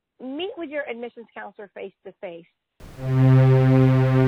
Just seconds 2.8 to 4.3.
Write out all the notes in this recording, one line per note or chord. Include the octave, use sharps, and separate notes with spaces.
C3